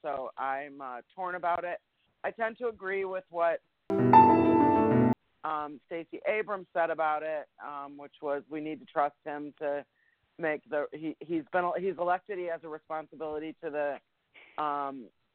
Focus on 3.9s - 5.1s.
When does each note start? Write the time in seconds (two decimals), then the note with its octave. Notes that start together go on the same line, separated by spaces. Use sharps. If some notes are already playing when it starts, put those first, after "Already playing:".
Already playing: G3 E4
3.99 B2
4.13 B2 A5
4.29 E4
4.45 E4
4.60 D4
4.76 A3
4.91 B2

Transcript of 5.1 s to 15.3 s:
um, Stacey Abrams said about it, um, which was we need to trust him to make the he he's been he's elected. He has a responsibility to the um,